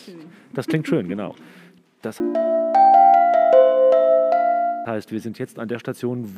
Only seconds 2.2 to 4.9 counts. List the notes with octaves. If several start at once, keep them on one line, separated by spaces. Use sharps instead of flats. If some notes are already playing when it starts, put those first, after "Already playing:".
Already playing: A#3 D4 F4
E5
G5
F5
F5
E5
C5
E5
F5